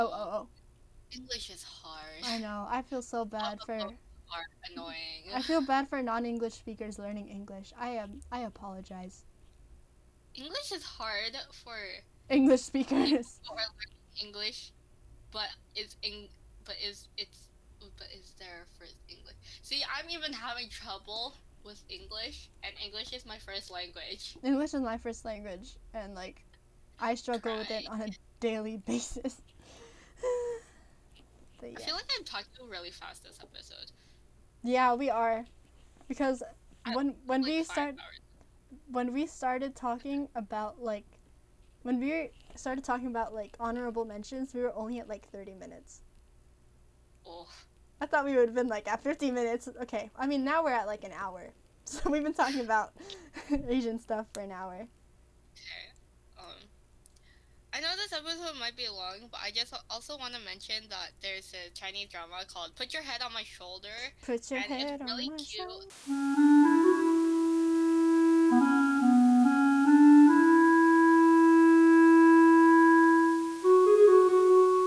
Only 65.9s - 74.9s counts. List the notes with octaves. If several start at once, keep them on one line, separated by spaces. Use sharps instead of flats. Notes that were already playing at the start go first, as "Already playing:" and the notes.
C#4
D4
E4
F#4
E4
B3
C#4
B3
C#4
D4
E4
F#4
G#4
G#4
F#4
F#4
F#4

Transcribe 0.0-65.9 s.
O O O. English is hard. I know. I feel so bad for. Are annoying. I feel bad for non-English speakers learning English. I am. I apologize. English is hard for English speakers. who are learning English, but is in but is it's but is there for English? See, I'm even having trouble with English, and English is my first language. English is my first language, and like, I struggle with it on a daily basis. but I feel like I'm talking really fast this episode. yeah, we are, because when when Like we start hours. when we started talking about like when we started talking about like honorable mentions, we were only at like thirty minutes. Oh, I thought we would have been like at fifty minutes. Okay, I mean now we're at like an hour, so we've been talking about Asian stuff for an hour. okay. Um, I know this episode might be long, but I just also want to mention that there's a Chinese drama called "Put Your Head on My Shoulder." Put your and head it's really on my cute. shoulder.